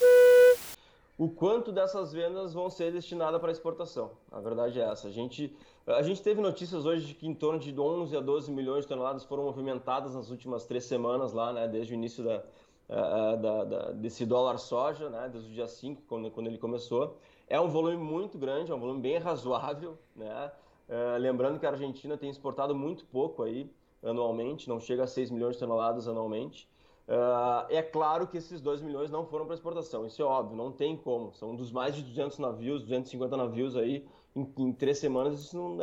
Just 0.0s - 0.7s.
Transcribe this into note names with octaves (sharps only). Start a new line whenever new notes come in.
B4